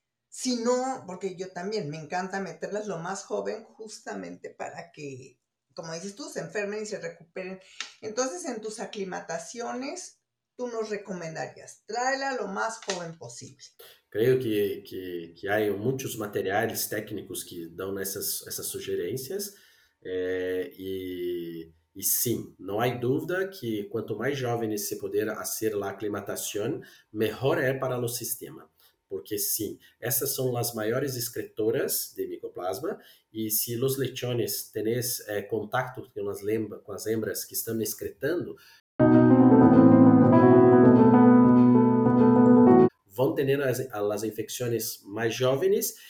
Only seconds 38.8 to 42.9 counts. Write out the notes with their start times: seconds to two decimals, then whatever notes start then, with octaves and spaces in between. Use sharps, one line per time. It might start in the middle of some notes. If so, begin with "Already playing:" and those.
38.99 B2 D#4
39.14 D#4
39.30 C4
39.40 B3
39.51 A3
39.61 A2 E3 B3
39.76 C4
39.92 C4
40.06 B3
40.22 B2 C4
40.32 E4
40.42 F#4
40.53 B3
40.62 C4
40.73 B3
40.83 B2 A3
40.99 A3
41.14 B3
41.44 B2
41.75 A3
42.05 B2 B3
42.21 A3
42.36 B3
42.46 B3
42.57 A3
42.66 A2 E3 F#4